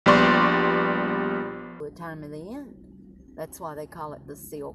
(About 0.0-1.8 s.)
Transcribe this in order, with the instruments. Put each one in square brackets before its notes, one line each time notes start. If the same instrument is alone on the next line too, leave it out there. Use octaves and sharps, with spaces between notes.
[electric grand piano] A#1 G3 B3 D5 C6 C#6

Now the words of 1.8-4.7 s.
the time of the end. That's why they call it the seal